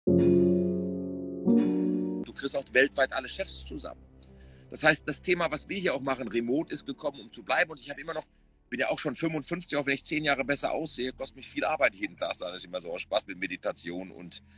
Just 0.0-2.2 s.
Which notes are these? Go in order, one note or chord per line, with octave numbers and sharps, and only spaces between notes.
F#2 C#3 F3
F#3 A#3 D4